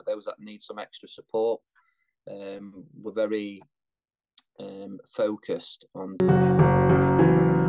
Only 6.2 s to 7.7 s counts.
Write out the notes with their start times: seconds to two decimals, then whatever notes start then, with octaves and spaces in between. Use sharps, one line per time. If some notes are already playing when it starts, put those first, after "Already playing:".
Already playing: C#3 F#3
6.28 F#1 F#4
6.59 F#1
6.90 F#2
7.19 E3